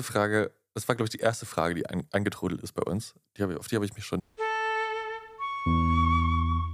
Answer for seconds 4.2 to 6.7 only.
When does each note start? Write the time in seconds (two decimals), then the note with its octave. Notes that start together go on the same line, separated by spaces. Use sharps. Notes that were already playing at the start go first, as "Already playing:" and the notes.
4.38 A4
5.39 C#6
5.66 E2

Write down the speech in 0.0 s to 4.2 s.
Frage, das war, glaube ich, die erste Frage, die ein, eingetrudelt ist bei uns. Die habe, ich- auf die habe ich mich schon